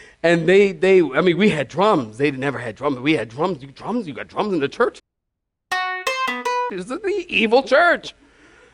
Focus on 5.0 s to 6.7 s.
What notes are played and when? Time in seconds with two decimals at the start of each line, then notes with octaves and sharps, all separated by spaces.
5.72 F#4
6.07 C5
6.28 B3
6.45 B4